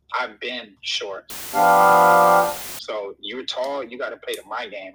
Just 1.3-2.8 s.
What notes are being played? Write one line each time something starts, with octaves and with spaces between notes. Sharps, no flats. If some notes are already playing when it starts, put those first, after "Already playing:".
F3 B3 D4 G4 F5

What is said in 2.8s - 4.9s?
So you're tall, you gotta play to my game.